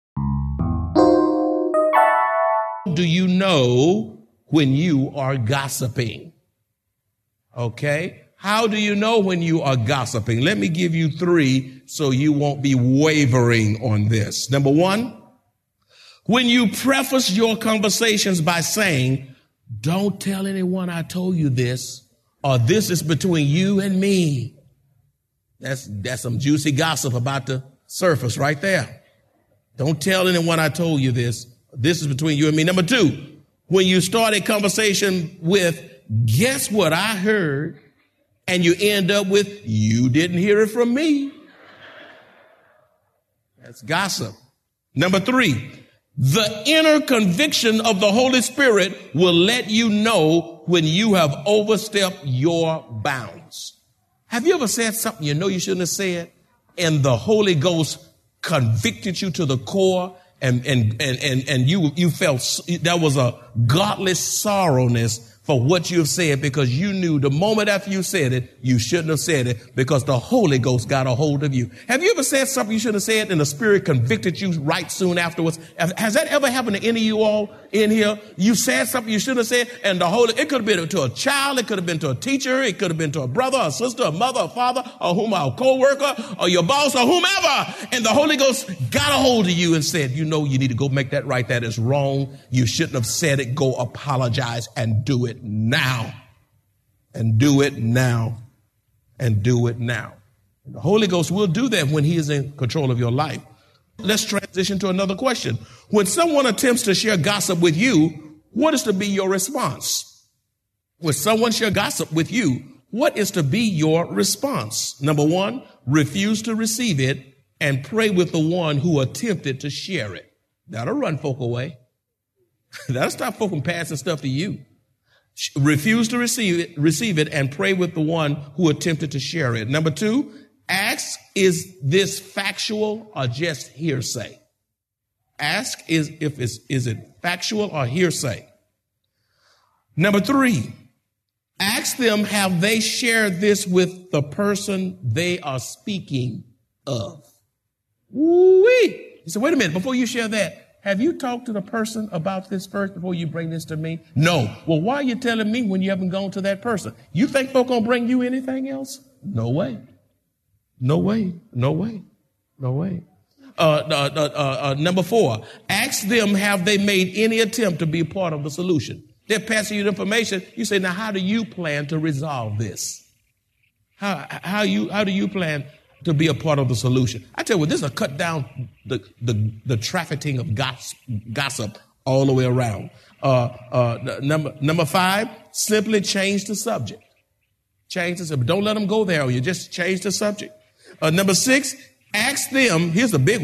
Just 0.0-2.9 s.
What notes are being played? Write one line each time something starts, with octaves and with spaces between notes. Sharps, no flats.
C#2
G#1 E2
D#4 F4 F#4 C5
D#5
E5 F#5 A5 B5 C#6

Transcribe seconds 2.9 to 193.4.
do you know when you are gossiping? Okay. How do you know when you are gossiping? Let me give you three so you won't be wavering on this. Number one, when you preface your conversations by saying, don't tell anyone I told you this, or this is between you and me. That's, that's some juicy gossip about to surface right there. Don't tell anyone I told you this. This is between you and me. Number two, when you start a conversation with, guess what I heard? And you end up with, you didn't hear it from me. That's gossip. Number three, the inner conviction of the Holy Spirit will let you know when you have overstepped your bounds. Have you ever said something you know you shouldn't have said and the Holy Ghost convicted you to the core and, and, and, and, and you, you felt there was a godless sorrowness for what you have said because you knew the moment after you said it, you shouldn't have said it because the Holy Ghost got a hold of you. Have you ever said something you shouldn't have said and the Spirit convicted you right soon afterwards? Has that ever happened to any of you all in here? You said something you shouldn't have said and the Holy, it could have been to a child, it could have been to a teacher, it could have been to a brother, a sister, a mother, a father, or whom, a co-worker, or your boss, or whomever. And the Holy Ghost got a hold of you and said, you know, you need to go make that right. That is wrong. You shouldn't have said it. Go apologize and do it it now. And do it now. And do it now. The Holy Ghost will do that when He is in control of your life. Let's transition to another question. When someone attempts to share gossip with you, what is to be your response? When someone share gossip with you, what is to be your response? Number one, refuse to receive it and pray with the one who attempted to share it. That'll run folk away. That'll stop folk from passing stuff to you. Refuse to receive it, receive it and pray with the one who attempted to share it. Number two, ask, is this factual or just hearsay? Ask is if it's is it factual or hearsay. Number three, ask them have they shared this with the person they are speaking of. Woo-wee. He said, wait a minute, before you share that, have you talked to the person about this first before you bring this to me? No. Well, why are you telling me when you haven't gone to that person? You think folk gonna bring you anything else? No way. No way. No way. No way. Uh, uh, uh, uh, number four, ask them have they made any attempt to be part of the solution? They're passing you the information. You say, now how do you plan to resolve this? How, how you, how do you plan to be a part of the solution? I tell you what, this will cut down the, the, the trafficking of gossip, gossip all the way around. Uh, uh, number, number five, simply change the subject. Change the subject. Don't let them go there or you just change the subject. Uh, number six, ask them, here's the big